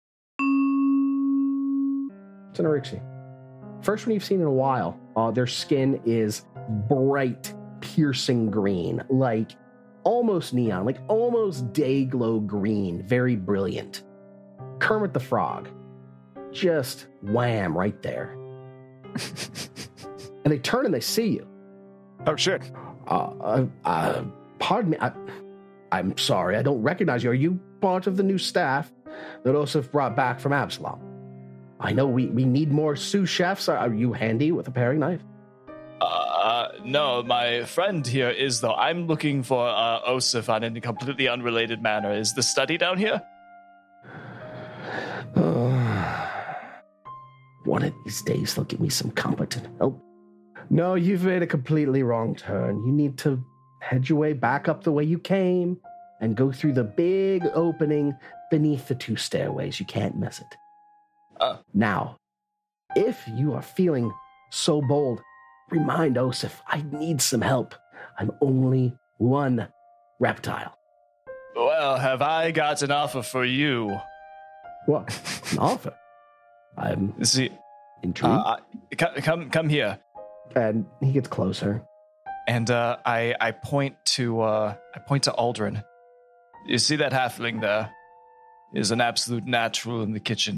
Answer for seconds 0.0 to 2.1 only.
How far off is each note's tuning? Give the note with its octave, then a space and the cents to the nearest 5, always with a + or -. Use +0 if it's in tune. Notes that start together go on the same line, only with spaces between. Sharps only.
C#4 -15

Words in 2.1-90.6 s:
It's an Iruxi. First one you've seen in a while. Uh, their skin is bright, piercing green, like almost neon, like almost day glow green, very brilliant. Kermit the Frog, just wham right there. and they turn and they see you. Oh shit. Uh, uh, uh, pardon me. I, I'm sorry. I don't recognize you. Are you part of the new staff that Oseph brought back from Absalom? I know we, we need more sous chefs. Are, are you handy with a paring knife? Uh, no, my friend here is though. I'm looking for uh, Oseph on in a completely unrelated manner. Is the study down here? One of these days, they'll give me some competent help. No, you've made a completely wrong turn. You need to head your way back up the way you came and go through the big opening beneath the two stairways. You can't miss it. Uh. Now, if you are feeling so bold, remind Oseph I need some help. I'm only one reptile. Well, have I got an offer for you? What? An offer? I'm See, intrigued. uh, I- come, come here. And he gets closer. and uh, I I point to uh, I point to Aldryn. You see that halfling there? Is an absolute natural in the kitchen.